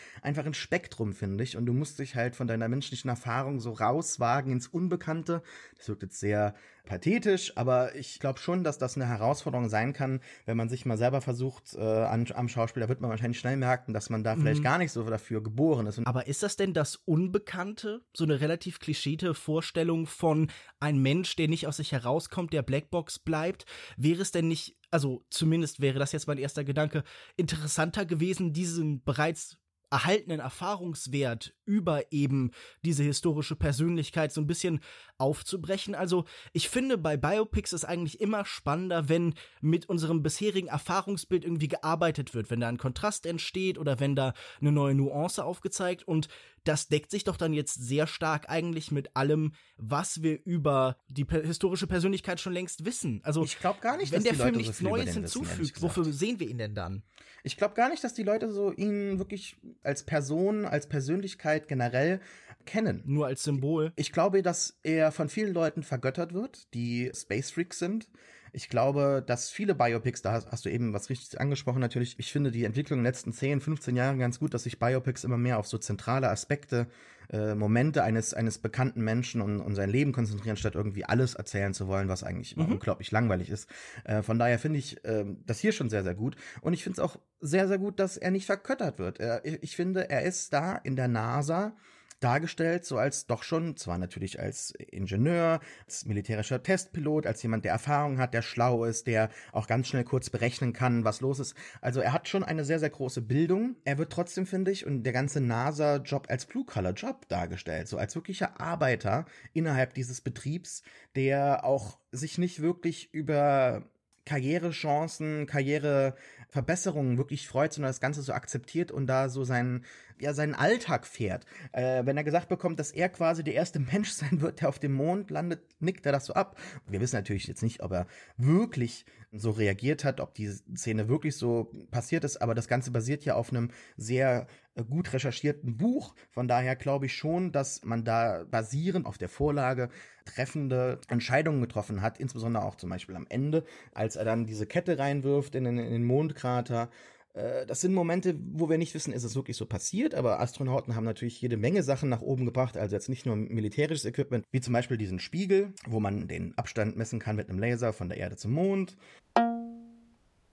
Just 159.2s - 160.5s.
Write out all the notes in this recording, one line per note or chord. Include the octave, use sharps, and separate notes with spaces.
A#3